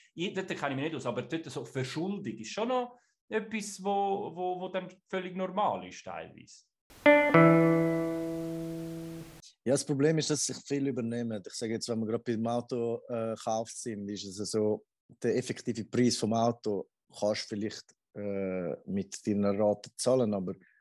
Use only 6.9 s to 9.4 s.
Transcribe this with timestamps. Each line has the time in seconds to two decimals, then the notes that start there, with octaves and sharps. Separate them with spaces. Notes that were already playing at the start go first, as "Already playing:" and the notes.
7.06 D4
7.34 E3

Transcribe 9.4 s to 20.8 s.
Ja, das Problem ist, dass sich viel übernehmen. Ich sage jetzt, wenn wir gerade beim Auto äh, kauft sind, ist es so, der effektive Preis vom Auto kannst du vielleicht äh, mit deiner Rate zahlen, aber